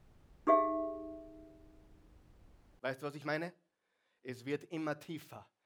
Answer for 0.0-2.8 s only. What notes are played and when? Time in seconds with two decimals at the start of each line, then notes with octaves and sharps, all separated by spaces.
0.47 D#4 G4 G#4 E5 F5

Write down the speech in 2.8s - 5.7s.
Weißt du, was ich meine? Es wird immer tiefer